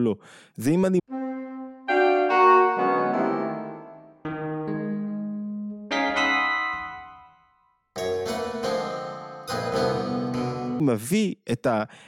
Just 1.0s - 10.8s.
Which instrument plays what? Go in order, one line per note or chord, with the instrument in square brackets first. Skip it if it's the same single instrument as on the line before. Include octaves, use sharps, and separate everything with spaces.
[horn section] C4
D4 F#4 F5 G5
A#3 F#4 A#5
D3 F#3 G#3 B3 C#4 C#5
D#3 A3 C4 E4 G4
[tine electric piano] D#3
G#3
C#4 D#4 G#4 F5 B6
F#5 B5 C6 D#6 E6 B6
[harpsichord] F#2 C#5
A3 A#3 B4 F#5
D3 F3 G#3 C4
A#1 F2 C4 B4 D#6
C2 D3 F3 B3
B2 D3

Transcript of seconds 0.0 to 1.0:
לא, זה אם אני